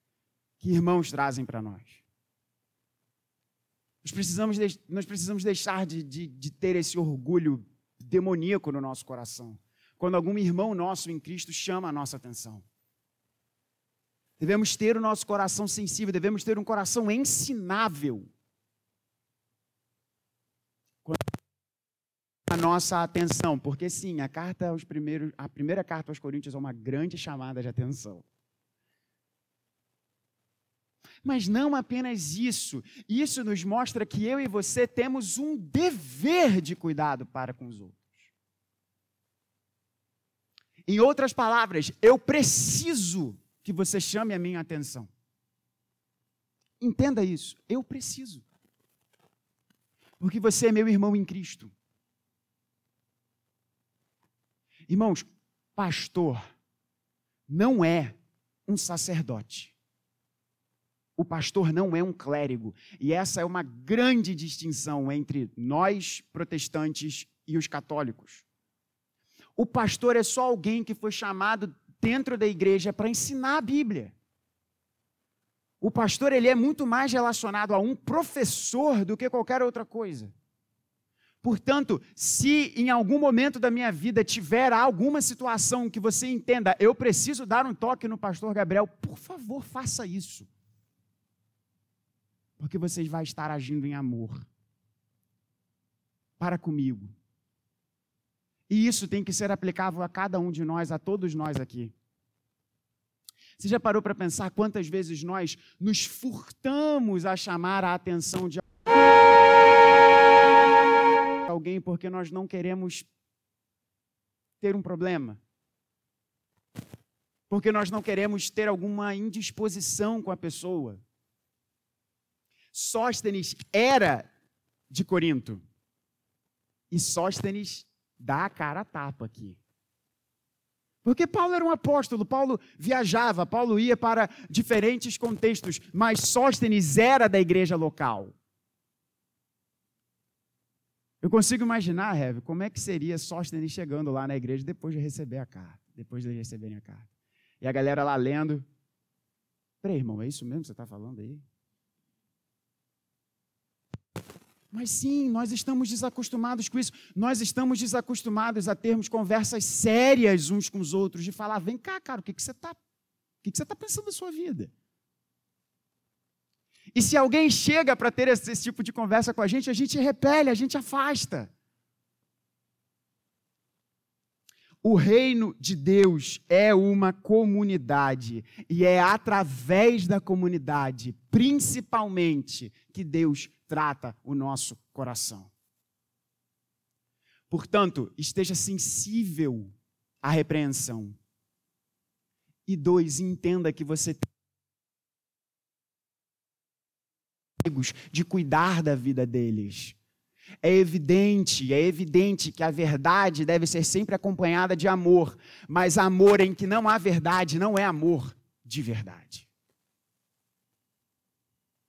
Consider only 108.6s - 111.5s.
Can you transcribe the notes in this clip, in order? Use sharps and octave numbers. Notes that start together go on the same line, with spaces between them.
C#4 A#4